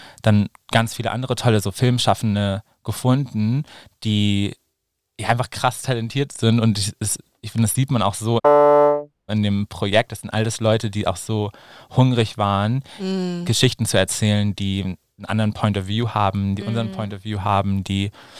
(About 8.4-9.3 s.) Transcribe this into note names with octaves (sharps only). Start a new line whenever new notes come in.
D3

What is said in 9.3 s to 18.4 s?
in dem Projekt. Das sind alles Leute, die auch so hungrig waren, Geschichten zu erzählen, die einen anderen Point of View haben, die unseren Point of View haben, die,